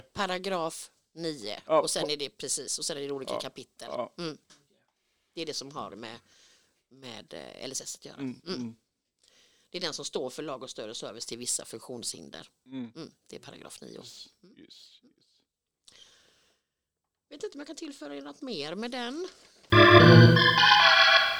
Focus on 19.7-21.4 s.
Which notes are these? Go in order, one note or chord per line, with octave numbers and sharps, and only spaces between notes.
G#2 F4 D5 E5 D6 G#6
A#2 E3 F#6 G6
C6 G#6 A6
G#5 B5 C6 F#6 G6 A6
E5 G5 C#6 F6 F#6 G#6